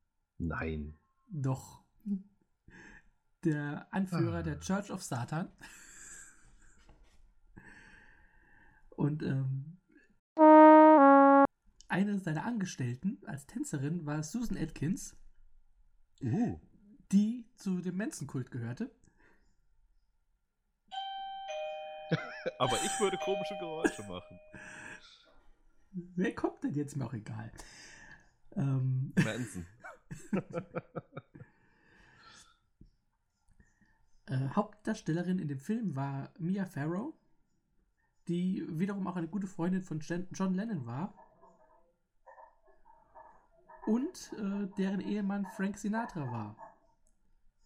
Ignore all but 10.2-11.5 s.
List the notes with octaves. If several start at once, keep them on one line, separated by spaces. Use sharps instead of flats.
D#4
C#4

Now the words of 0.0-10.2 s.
Nein. Doch. Der Anführer Ah. der Church of Satan. Und ähm,